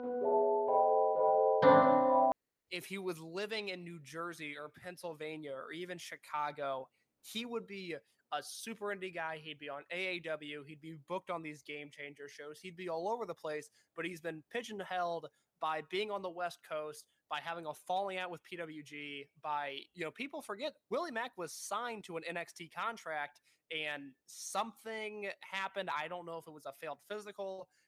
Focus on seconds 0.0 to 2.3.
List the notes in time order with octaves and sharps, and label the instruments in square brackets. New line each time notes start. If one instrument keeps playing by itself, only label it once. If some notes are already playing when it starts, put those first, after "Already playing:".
Already playing: [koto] B3
[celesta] G#4 C#5 E5 A5
A4 C5 D#5 G5 B5
A4 C5 D#5 G5 B5
[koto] C4 D4 [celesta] C#5 E5 G5 B5
[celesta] C#5 E5 G5 B5